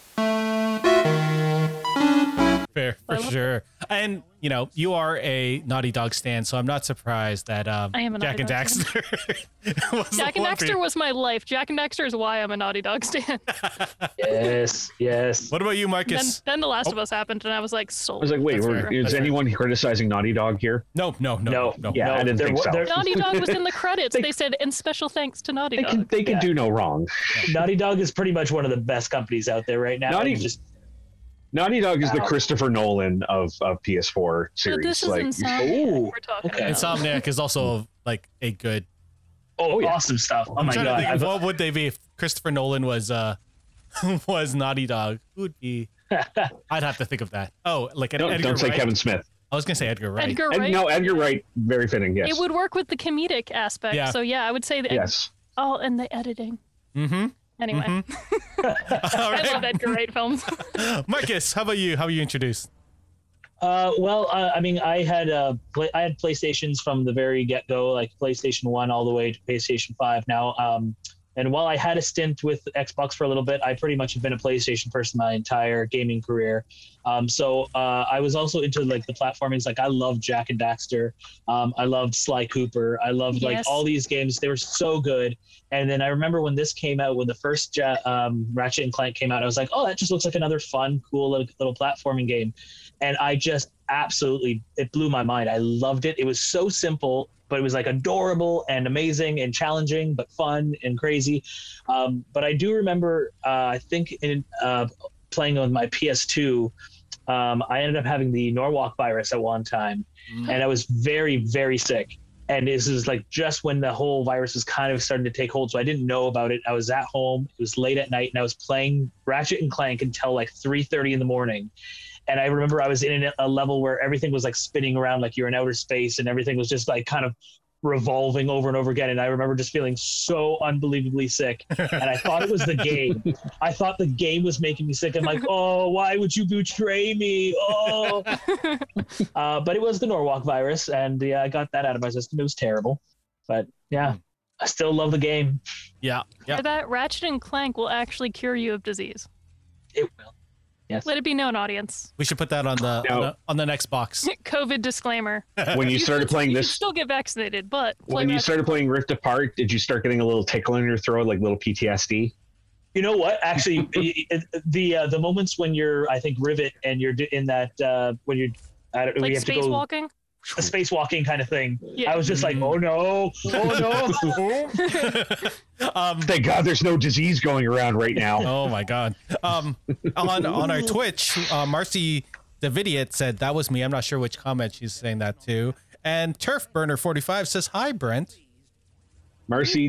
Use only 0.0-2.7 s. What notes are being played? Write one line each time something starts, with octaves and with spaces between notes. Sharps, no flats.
A3
F4 F#4 E5
D#3
B5
C#4 D4
B1 C#4 E4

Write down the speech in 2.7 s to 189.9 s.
fair for sure. And you know, you are a Naughty Dog stan, so I'm not surprised that um, I am a Jak and Naughty Dog Daxter was Jak and one Daxter was my life. Jak and Daxter is why I'm a Naughty Dog stan. yes, yes. What about you, then, Marcus? then The Last of Oh. Us happened, and I was like, sold. I was like, wait, were, is That's fair. anyone criticizing Naughty Dog here? no, no, no, No. no. Yeah, I didn't think so. there- Naughty Dog was in the credits. They- They said, and special thanks to Naughty They Dog. can they can do no wrong. Naughty Dog is pretty much one of the best companies out there right now. Naughty- just Naughty Dog is the Christopher Nolan of, of PS4 So series. this is like, insane. Ooh, We're talking okay. Insomniac is also like a good. oh, yeah. awesome stuff. Oh I'm my god. think, I've- what would they be if Christopher Nolan was uh, was Naughty Dog, who would be? I'd have to think of that. Oh, like an Don't, Edgar don't say Wright. Kevin Smith. I was gonna say Edgar Wright. Edgar Ed- Wright. no, Edgar Wright, very fitting. Yes. It would work with the comedic aspect. Yeah. So yeah, I would say that. Yes. Oh, and the editing. Mm-hmm. Anyway, All I right, love Edgar Wright films. Marcus, how about you? How are you introduced? Uh, well, uh, I mean, I had uh, play, I had PlayStations from the very get go, like PlayStation One all the way to PlayStation Five. Now, um, and while I had a stint with Xbox for a little bit, I pretty much have been a PlayStation person my entire gaming career. Um, so uh, I was also into like the platformings. Like I loved Jak and Daxter. Um, I loved Sly Cooper. I loved like Yes. all these games. They were so good. And then I remember when this came out, when the first ja- um, Ratchet and Clank came out, I was like, oh, that just looks like another fun, cool little, little platforming game. And I just absolutely, it blew my mind. I loved it. It was so simple, but it was like adorable and amazing and challenging, but fun and crazy. Um, but I do remember, uh, I think in uh, playing on my PS2, um, I ended up having the Norwalk virus at one time, and I was very, very sick. And this is like just when the whole virus was kind of starting to take hold. So I didn't know about it. I was at home. It was late at night, and I was playing Ratchet and Clank until like 3:30 in the morning. And I remember I was in a- a level where everything was like spinning around, like you're in outer space, and everything was just like kind of revolving over and over again. And I remember just feeling so unbelievably sick. And I thought it was the game. I thought the game was making me sick. I'm like, oh, why would you betray me? Oh, uh, but it was the Norwalk virus, and yeah, I got that out of my system. It was terrible, but yeah, I still love the game. Yeah, yeah. For that, Ratchet and Clank will actually cure you of disease. It will. Yes. Let it be known, audience. We should put that on the Now- on the, on the next box. COVID disclaimer. When you started can- playing you can this, still get vaccinated, but play when you Ratchet- started playing Rift Apart, did you start getting a little tickle in your throat, like little PTSD? You know what? Actually, it- the uh, the moments when you're, I think, rivet, and you're d- in that uh, when you're, I don't, we like have to go spacewalking. A spacewalking kind of thing. Yeah. I was just like, oh no, oh no. um, Thank God there's no disease going around right now. oh my god. Um, on on our Twitch, uh, Marcy Davidiot said that was me. I'm not sure which comment she's saying that to. And Turf Burner 45 says hi, Brent. Marcy